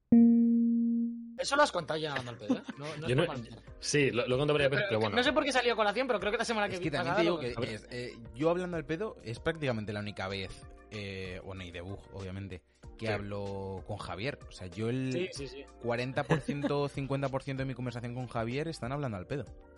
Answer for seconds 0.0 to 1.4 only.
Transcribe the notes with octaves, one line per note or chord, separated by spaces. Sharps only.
A#3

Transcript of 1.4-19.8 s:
Eso lo has contado ya andando al pedo, ¿eh? No, no es Yo mal. Sí, lo, lo he contado varias veces, Pero- pero bueno. No sé por qué salió a colación, pero creo que la semana que Es que también te digo es, eh, yo hablando al pedo es prácticamente la única vez, eh, bueno, y de bug, obviamente, que Sí. hablo con Javier. O sea, yo el Sí, sí, sí. 40%, 50% de mi conversación con Javier están hablando al pedo.